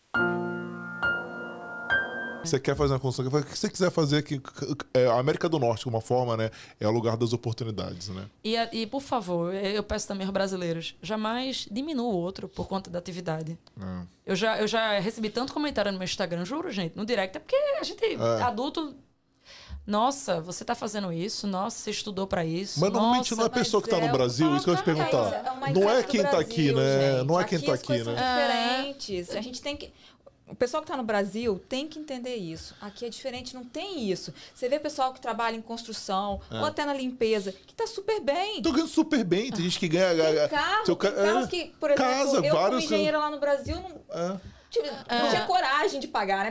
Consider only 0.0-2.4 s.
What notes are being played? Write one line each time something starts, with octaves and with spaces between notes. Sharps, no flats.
A#2 F3 F6
F6
G6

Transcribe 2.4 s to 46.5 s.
Você quer fazer uma construção, o que você quiser fazer aqui. É, a América do Norte, de uma forma, né? É o lugar das oportunidades, né? E, e por favor, eu peço também aos brasileiros, jamais diminua o outro por conta da atividade. É. Eu, já, eu já recebi tanto comentário no meu Instagram, juro, gente, no direct, é porque a gente, é. adulto nossa, você está fazendo isso? Nossa, você estudou para isso? Mas normalmente Nossa, não é a pessoa que está no Brasil, isso que eu ia te perguntar. É não é quem está aqui, né? Não é quem está aqui, né? diferentes. A gente tem que o pessoal que está no Brasil tem que entender isso. Aqui é diferente, não tem isso. Você vê pessoal que trabalha em construção é. ou até na limpeza, que está super bem. Tô ganhando super bem. Tem gente que ganha. Tem carro, tem carros que, por exemplo, casa, eu vários... como engenheira lá no Brasil, não, é. Tive, não tinha coragem de pagar, né?